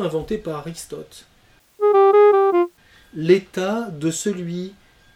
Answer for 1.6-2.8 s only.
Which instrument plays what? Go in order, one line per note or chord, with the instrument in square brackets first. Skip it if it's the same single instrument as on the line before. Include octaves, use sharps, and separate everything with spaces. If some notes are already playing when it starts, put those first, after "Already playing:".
[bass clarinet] G#4
G4
G#4
G4
F4